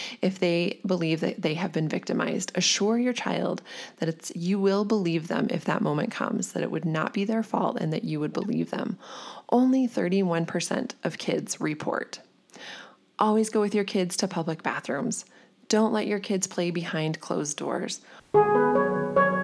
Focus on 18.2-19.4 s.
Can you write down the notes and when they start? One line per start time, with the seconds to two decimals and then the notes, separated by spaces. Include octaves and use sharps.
18.34 D#3 G#4
18.55 B3 B4
18.75 F#3 C#5
18.96 D#3
19.16 F#3 C#5